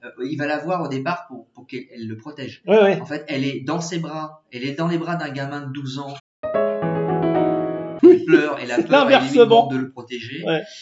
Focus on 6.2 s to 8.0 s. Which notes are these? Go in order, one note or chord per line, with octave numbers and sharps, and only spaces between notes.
D#5
G#3 C#5 E5
E3
G#4
E3 F#4
E4
D#4 F#4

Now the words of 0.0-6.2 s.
euh, il va la voir au départ pour, pour qu'elle elle le protège. Ouais, ouais. En fait, elle est dans ses bras. Elle est dans les bras d'un gamin de 12 ans.